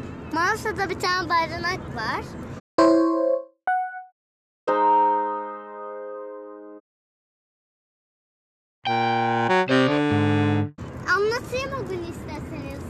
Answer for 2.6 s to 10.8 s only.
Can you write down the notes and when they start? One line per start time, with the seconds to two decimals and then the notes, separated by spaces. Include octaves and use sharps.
2.78 E4 C5 C#5
3.67 F#5
4.67 G#3 D#4 C5 E6
8.87 A#2 G5
9.49 F#3
9.69 C3 C5 D5
9.88 D3
10.11 G#2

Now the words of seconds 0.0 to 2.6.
Mağazada bir tane barınak var.